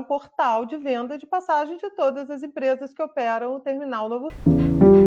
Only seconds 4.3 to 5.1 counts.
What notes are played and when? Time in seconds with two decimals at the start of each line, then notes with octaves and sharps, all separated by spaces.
4.46 E2 C#3 E3
4.81 F3 G3 G4